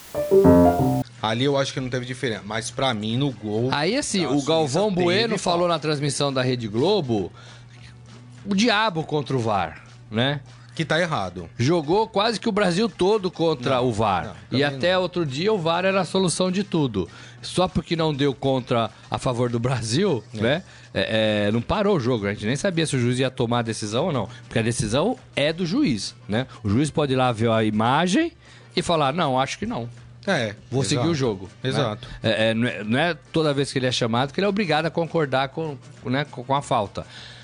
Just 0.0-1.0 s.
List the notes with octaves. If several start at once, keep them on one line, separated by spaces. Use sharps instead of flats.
D5
G3
F2
F5
C2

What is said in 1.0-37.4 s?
Ali eu acho que não teve diferença. Mas para mim, no gol. Aí assim, o Galvão Bueno falou na transmissão da Rede Globo o diabo contra o VAR, né? Que tá errado. Jogou quase que o Brasil todo contra não, o VAR. Não, e até não. outro dia o VAR era a solução de tudo. Só porque não deu contra a favor do Brasil, é. né? É, é, não parou o jogo. A gente nem sabia se o juiz ia tomar a decisão ou não. Porque a decisão é do juiz, né? O juiz pode ir lá ver a imagem e falar, não, acho que não. É, Vou exato. seguir o jogo. né? Exato. É, é, não, é, não é toda vez que ele é chamado que ele é obrigado a concordar com, né, com, a falta.